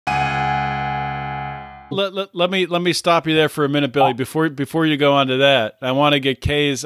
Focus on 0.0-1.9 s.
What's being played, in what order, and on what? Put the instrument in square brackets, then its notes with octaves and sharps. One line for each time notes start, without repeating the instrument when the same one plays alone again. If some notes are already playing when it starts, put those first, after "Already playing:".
[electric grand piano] C#2 F#5 G#5 D#7